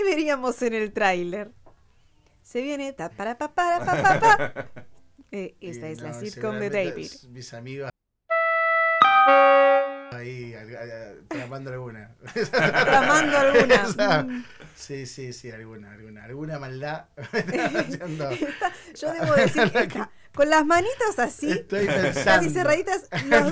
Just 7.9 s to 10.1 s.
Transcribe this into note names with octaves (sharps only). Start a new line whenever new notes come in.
E5
G5 D#6
C#4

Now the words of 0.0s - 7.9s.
veríamos en el tráiler? Se viene ta para pa para pa pa pa. Eh, esta Y es la sitcom de David. Mis amigos